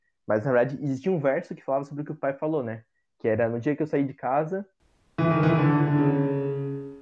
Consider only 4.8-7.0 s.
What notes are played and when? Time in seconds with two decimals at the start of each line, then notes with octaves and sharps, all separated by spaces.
5.18 E3
5.31 D#3
5.43 E3
5.58 D3
5.87 D3
5.98 C#3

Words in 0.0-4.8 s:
Mas, na verdade, existia um verso que falava sobre o que o pai falou, né? Que era, no dia que eu saí de casa,